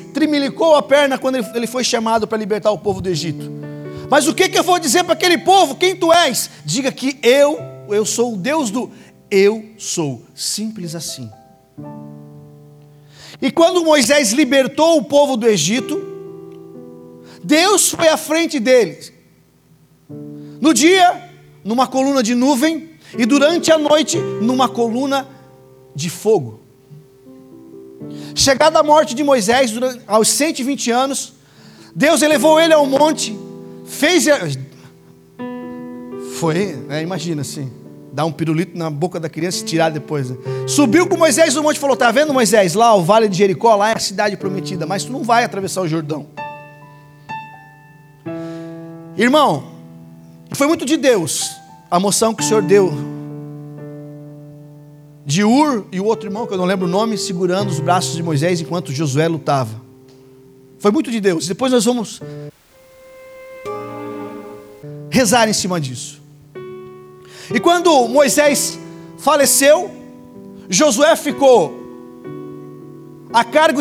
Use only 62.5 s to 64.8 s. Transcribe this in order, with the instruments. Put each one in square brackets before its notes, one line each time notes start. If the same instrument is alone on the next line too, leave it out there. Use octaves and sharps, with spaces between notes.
[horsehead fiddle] C5
[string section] A#2 G#3 D4 [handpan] G#4 [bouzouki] D5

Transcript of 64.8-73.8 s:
rezar em cima disso. E quando Moisés faleceu, Josué ficou a cargo